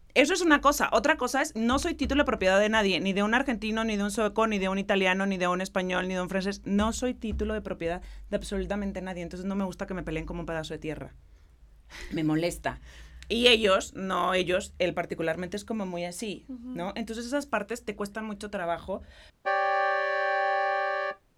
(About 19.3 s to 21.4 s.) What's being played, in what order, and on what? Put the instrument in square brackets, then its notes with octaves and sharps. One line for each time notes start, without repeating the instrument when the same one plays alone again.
[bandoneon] G4 C#5 D5 G5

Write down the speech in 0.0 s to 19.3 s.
eso es una cosa. Otra cosa es, no soy título de propiedad de nadie, ni de un argentino, ni de un sueco, ni de un italiano, ni de un español, ni de un francés. No soy título de propiedad de absolutamente nadie. Entonces no me gusta que me peleen como un pedazo de tierra. Me molesta. Y ellos, no ellos, él particularmente es como muy así, ¿no? Entonces esas partes te cuestan mucho trabajo.